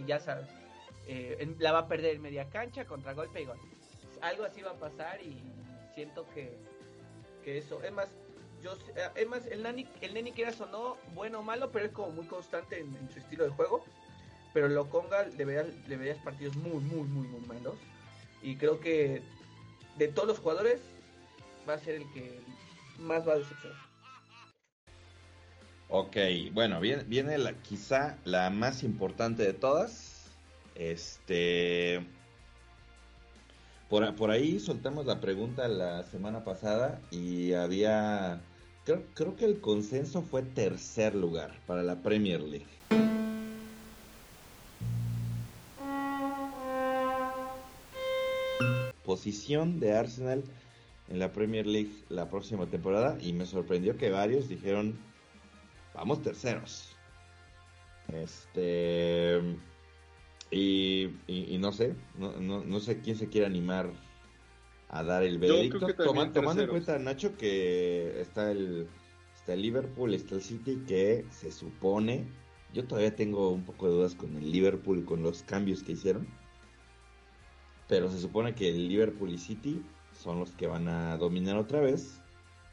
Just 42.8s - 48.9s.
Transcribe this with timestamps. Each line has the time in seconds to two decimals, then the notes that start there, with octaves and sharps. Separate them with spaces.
42.91 A3
44.81 A#1
45.81 C#4
46.57 C4
47.94 C5
48.60 B2 F6 E7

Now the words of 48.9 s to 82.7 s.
Posición de Arsenal en la Premier League la próxima temporada y me sorprendió que varios dijeron, vamos terceros. Este... Y, y, no sé, no, no, no, sé quién se quiere animar a dar el veredicto. tomando en cuenta, Nacho, que está el, está el Liverpool, está el City, que se supone, yo todavía tengo un poco de dudas con el Liverpool, con los cambios que hicieron, pero se supone que el Liverpool y City son los que van a dominar otra vez.